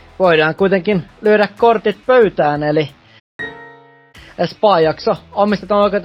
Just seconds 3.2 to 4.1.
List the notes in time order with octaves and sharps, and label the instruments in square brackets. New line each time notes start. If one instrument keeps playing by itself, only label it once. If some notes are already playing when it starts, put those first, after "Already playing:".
[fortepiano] C#3 A4 A#4 [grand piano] A#6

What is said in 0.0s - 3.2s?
voidaan kuitenkin lyödä kortit pöytään, eli